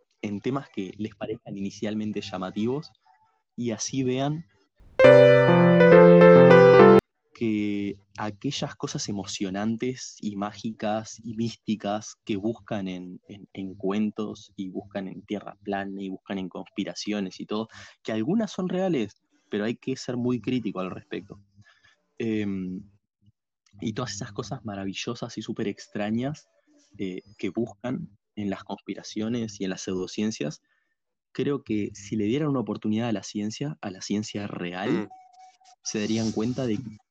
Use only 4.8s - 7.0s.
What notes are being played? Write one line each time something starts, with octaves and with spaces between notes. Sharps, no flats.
C5
C3 B4 D5
F3
B4
F3 A4 C5
A4 C5
C3
G4 B4
G4
G3 F4 A4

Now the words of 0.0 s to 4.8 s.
en temas que les parezcan inicialmente llamativos y así vean